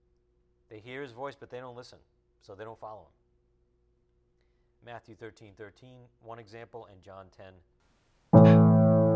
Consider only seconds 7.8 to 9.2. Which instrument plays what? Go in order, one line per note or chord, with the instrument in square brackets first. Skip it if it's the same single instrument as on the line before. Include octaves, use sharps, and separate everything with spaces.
[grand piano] A2 E3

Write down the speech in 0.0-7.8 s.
They hear his voice, but they don't listen, so they don't follow him. Matthew 13 13, one example, and John 10